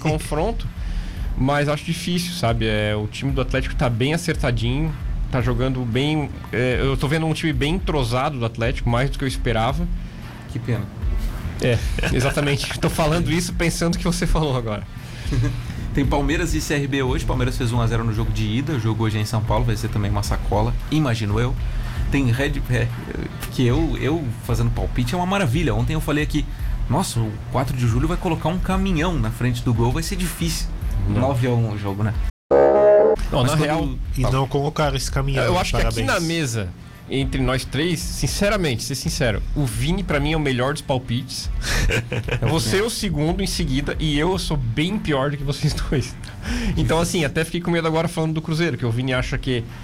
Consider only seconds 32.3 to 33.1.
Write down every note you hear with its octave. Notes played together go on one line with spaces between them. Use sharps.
C#2
G#3
D2